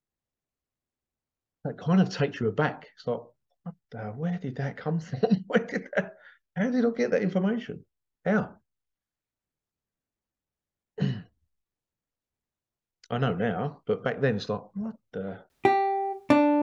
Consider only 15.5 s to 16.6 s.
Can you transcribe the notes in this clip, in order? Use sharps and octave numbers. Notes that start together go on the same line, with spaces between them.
G4
D4